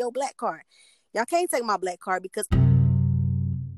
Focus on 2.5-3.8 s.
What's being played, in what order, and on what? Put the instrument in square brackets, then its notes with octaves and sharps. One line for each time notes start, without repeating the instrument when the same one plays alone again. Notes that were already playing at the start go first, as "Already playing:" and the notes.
[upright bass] F#2 C3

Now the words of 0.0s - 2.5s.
your black card. Y'all can't take my black card because